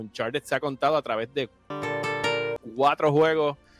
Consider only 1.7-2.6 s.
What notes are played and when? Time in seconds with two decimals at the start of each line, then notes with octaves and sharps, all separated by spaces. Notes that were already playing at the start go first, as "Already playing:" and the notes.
Already playing: D3 G3
1.82 A#2 A4
2.03 G3 A4
2.24 A#2 A#4